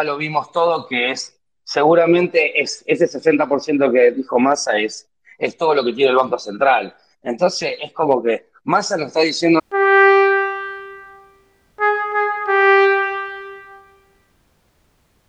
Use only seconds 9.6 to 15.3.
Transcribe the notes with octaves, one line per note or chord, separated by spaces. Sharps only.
G4
G#4
G#4
G4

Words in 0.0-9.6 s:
lo vimos todo, que es seguramente es, ese 60% que dijo Massa es, es todo lo que tiene el Banco Central. Entonces es como que Massa nos está diciendo